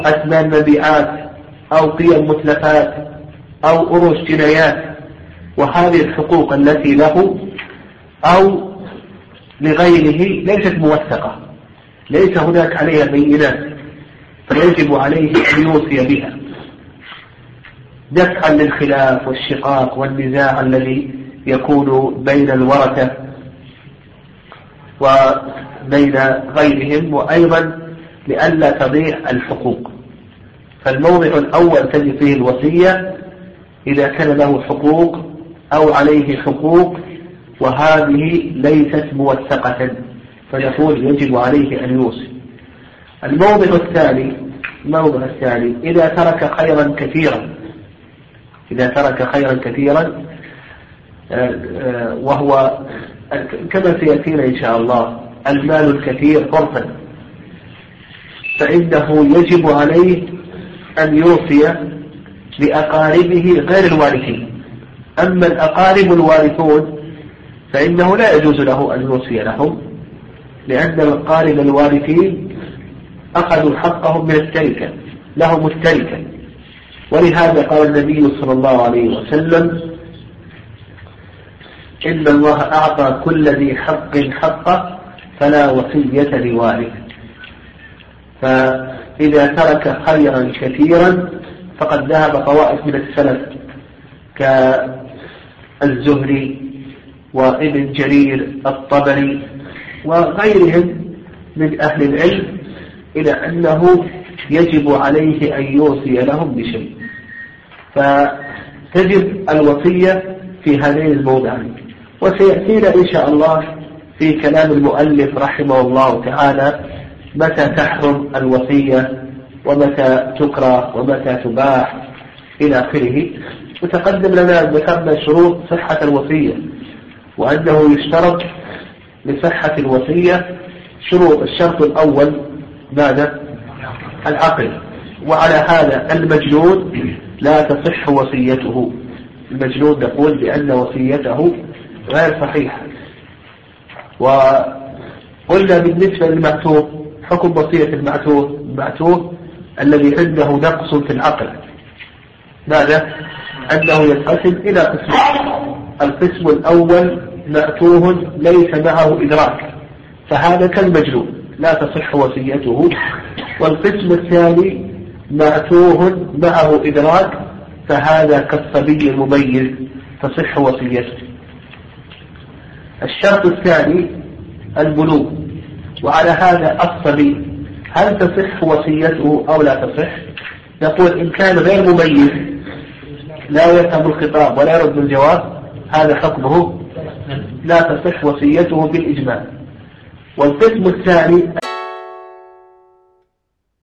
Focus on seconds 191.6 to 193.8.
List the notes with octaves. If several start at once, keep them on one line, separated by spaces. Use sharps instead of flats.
F#4 A4 C#5 E5